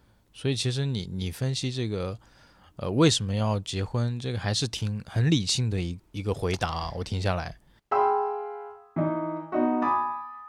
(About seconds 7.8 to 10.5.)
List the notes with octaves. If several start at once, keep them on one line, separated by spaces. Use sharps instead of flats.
G#4 F5 G5 B5 C6 E6
E3 D#4
B3 D#4 F#4
G#5 B5 D6 D#6 A6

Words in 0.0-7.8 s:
所以其实你你分析这个。呃，为什么要结婚？这个还是挺很理性的一一个回答啊，我听下来。